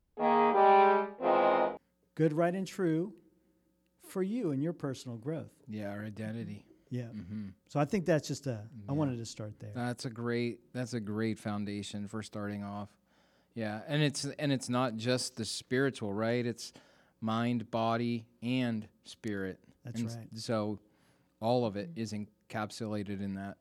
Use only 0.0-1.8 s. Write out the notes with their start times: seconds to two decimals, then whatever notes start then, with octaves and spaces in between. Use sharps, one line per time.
0.19 D#3 A#3 G#4
0.52 G3 G#3 G4
1.21 E2 D#3 G#3 C4 F4 A#4